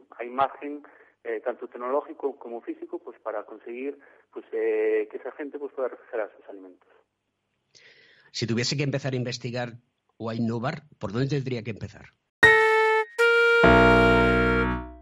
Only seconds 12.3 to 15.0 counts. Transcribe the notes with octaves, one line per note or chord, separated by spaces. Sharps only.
A4 A#6
A#4
B1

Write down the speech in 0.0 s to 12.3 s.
hay margen eh, tanto tecnológico como físico pues para conseguir pues eh, que esa gente pues pueda refrigerar sus alimentos. Si tuviese que empezar a investigar o a innovar, ¿por dónde tendría que empezar,